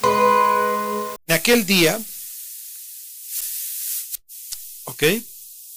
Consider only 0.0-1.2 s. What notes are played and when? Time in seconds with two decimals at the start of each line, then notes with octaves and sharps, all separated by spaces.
0.04 G#3 B4 C6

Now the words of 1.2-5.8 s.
En aquel día, ok,